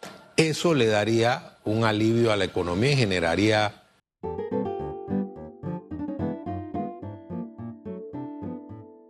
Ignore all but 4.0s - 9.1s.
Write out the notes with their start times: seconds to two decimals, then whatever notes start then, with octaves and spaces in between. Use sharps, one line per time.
4.23 E2 G4 A4
4.38 G#4 A#4
4.51 B2 G3 C4 A4 B4
4.65 F4 G4
4.79 D2
5.07 D3 G3 B3
5.36 D#2
5.63 D3 F3
5.91 E2 D#4
5.99 D4
6.08 C#4 D#4
6.19 C#3 E3 G#3 B3 D4 E4
6.46 F#2 D#4 F4
6.74 D#3 G#3 B3 D#4 F4
7.02 G#2 D4 E4
7.30 F3 A#3
7.58 A#2
7.85 F#3 A3
8.13 C3 D4 E4
8.42 F3 G#3
8.46 B3
8.69 A2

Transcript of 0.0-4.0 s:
Eso le daría un alivio a la economía y generaría